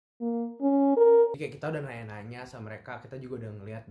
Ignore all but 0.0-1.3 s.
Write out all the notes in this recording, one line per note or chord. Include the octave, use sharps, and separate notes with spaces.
A#3
C#4
A#4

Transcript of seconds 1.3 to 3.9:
kayak kita udah nanya-nanya sama mereka, kita juga udah ngelihat